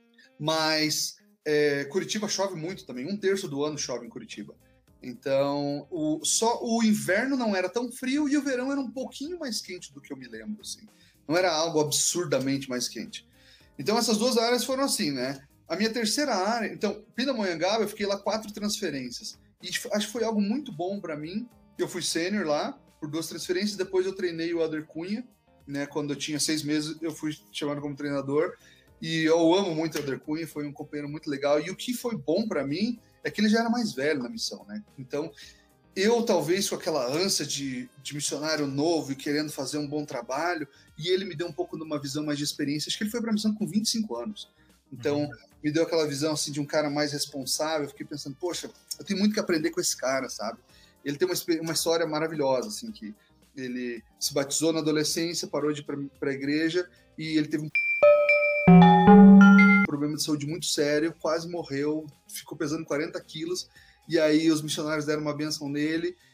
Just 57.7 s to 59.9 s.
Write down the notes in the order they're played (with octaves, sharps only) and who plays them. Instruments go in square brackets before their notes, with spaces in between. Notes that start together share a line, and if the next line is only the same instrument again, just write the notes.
[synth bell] D7
D5
D7
F3
G#5
G3
F6
C7